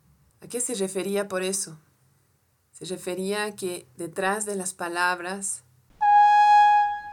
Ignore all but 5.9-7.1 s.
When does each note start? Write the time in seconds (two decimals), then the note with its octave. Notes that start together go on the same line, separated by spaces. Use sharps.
6.02 G#5